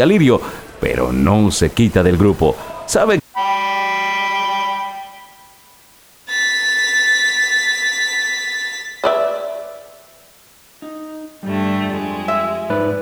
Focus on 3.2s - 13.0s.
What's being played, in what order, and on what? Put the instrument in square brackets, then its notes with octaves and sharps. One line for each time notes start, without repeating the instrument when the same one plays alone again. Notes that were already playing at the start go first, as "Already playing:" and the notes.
[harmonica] G5 B5
[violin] A6 B6
[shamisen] B4 D5 E5
[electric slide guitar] D#4
[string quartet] G2 D3 A3 [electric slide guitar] G3 G4
[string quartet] F2 G#3
[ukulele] E5
[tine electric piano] G#2 B4 [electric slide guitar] D5